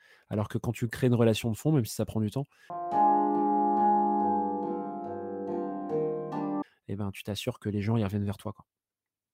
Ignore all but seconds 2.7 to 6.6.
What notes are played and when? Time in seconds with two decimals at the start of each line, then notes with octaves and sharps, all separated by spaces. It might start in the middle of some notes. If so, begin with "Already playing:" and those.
Already playing: F3
2.91 G#3 D4
3.35 F3
3.77 G#3 D4
4.20 G2
4.63 F3 C4
5.04 G2
5.47 F3 C4
5.89 D#3
6.32 G3 D4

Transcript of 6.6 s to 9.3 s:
eh ben, tu t'assures que les gens y reviennent vers toi. Quoi.